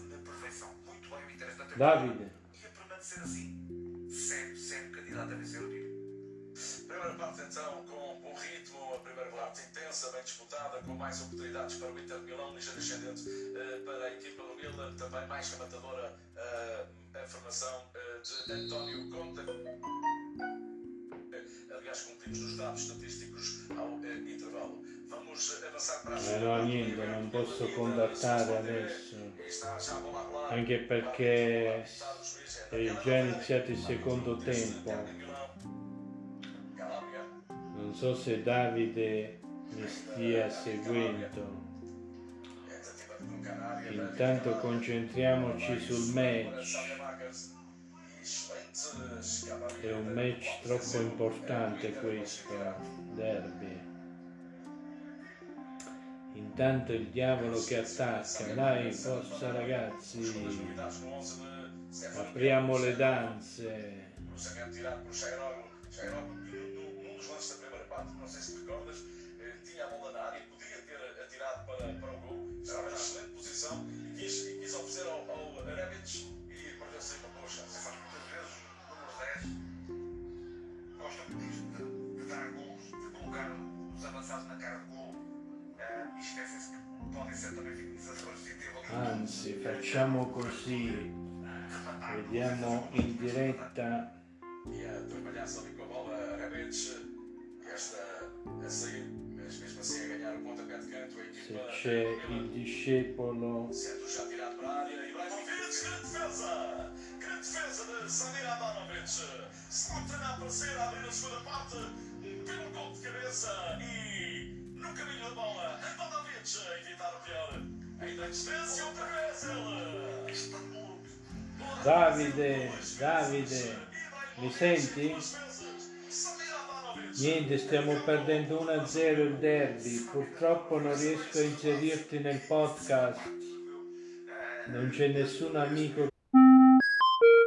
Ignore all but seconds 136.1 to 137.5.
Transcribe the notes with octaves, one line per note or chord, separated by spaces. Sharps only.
C4
C4
G#6
C6
A#4